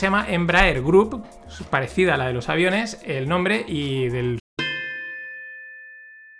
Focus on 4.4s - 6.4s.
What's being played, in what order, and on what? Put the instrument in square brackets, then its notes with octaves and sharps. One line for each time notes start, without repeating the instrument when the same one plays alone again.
[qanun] C5 [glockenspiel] A6 D#7